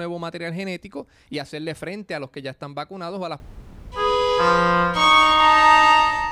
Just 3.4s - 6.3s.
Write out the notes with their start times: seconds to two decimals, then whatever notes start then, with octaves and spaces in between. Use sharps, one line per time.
3.97 G#4 B4
4.39 F3
4.96 D#4 C#6
5.40 A5 A#5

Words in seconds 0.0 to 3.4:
nuevo material genético y hacerle frente a los que ya están vacunados o a las